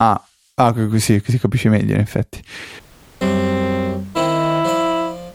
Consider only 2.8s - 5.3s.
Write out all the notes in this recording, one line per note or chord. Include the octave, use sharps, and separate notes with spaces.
F#2 G3 C4
D#3 C4 E4
F3 D5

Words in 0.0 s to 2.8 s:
Ah, ah così, così capisci meglio in effetti.